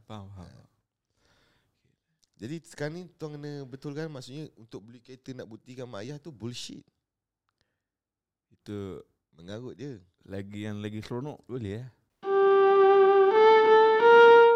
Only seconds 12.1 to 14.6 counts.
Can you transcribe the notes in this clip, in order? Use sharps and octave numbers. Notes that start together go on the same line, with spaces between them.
G4
A4
A4
A#4